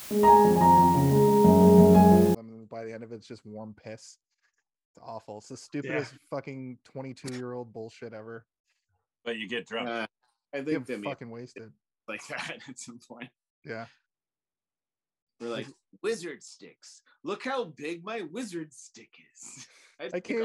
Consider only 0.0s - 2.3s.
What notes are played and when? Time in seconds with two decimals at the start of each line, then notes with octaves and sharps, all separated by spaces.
0.11 G#3
0.23 A#5
0.27 G#3 G#5
0.45 F2
0.56 G#5
0.61 F2 A#5
0.78 F2
0.95 C#3
1.11 G#3
1.28 G#3
1.44 F#2
1.61 G#3
1.78 F#2
1.95 G#3 G#5
2.12 F3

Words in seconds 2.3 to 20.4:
them, and by the end of it, it's just warm piss. It's awful. It's the stupidest fucking twenty two year old bullshit ever. But you get drunk. Uh, I think that me fucking wasted. like that at some point. Yeah. We're like wizard sticks. Look how big my wizard stick is. I, I take came